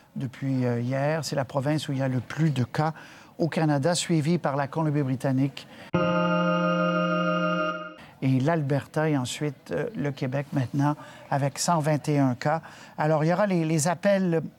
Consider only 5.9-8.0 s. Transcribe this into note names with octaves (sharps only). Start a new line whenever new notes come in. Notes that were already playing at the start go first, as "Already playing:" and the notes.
F3 D#4 F6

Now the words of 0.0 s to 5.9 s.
depuis euh, hier. C'est la province où il y a le plus de cas au Canada, suivi par la Colombie-Britannique